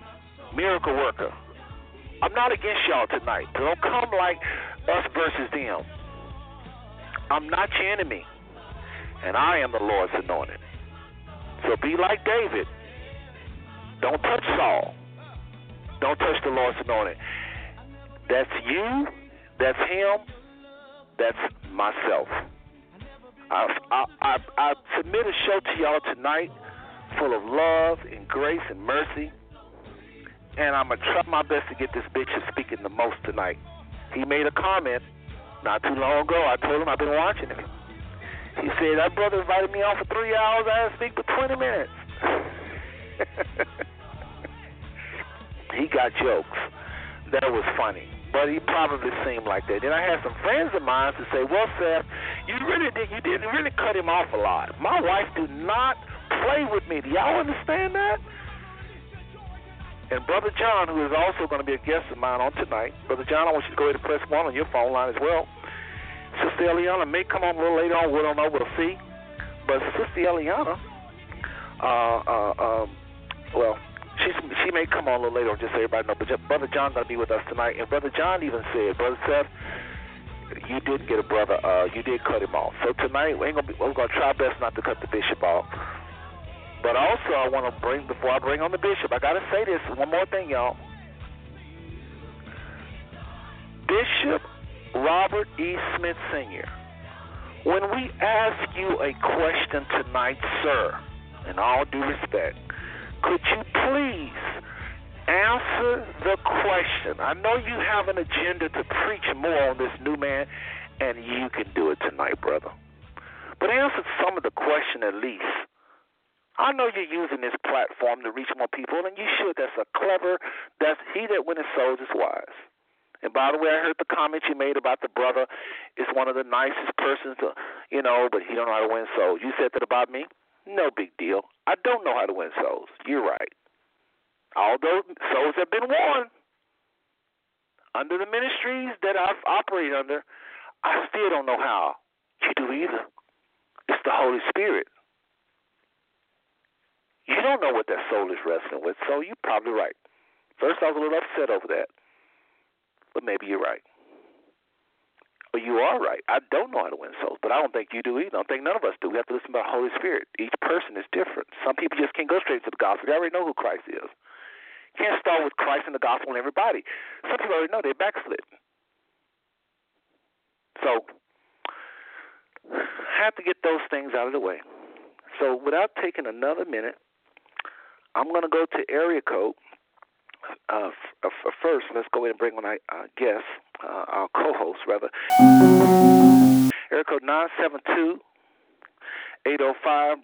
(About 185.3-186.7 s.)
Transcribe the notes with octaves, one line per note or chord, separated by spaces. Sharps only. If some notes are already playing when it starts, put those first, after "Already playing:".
Already playing: F#5
C3
F#3
F#3
C3
C3
C3